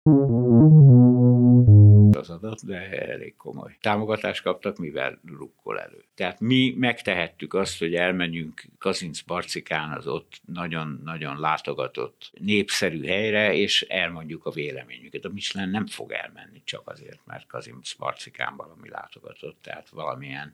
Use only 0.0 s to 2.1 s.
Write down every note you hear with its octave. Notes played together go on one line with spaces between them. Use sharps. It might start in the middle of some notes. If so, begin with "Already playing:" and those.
D#3
C#3
A#2
B2
A#2
D#3
D#3
C#3
B2
G#2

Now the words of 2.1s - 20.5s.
az adat, de elég komoly támogatást kaptak, mivel rukkol elő. Tehát mi megtehettük azt, hogy elmenjünk Kazinc Barcikán, az ott nagyon-nagyon látogatott népszerű helyre, és elmondjuk a véleményüket. A Michelin nem fog elmenni csak azért, mert Kazinc Barcikán valami látogatott, tehát valamilyen